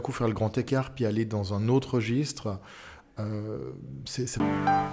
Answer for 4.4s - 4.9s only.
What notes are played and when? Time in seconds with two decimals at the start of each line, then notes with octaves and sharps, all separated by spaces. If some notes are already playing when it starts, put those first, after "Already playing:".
Already playing: G2 D3 A3 D4
4.67 G5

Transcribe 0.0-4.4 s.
coup faire le grand écart puis aller dans un autre registre, euh, ça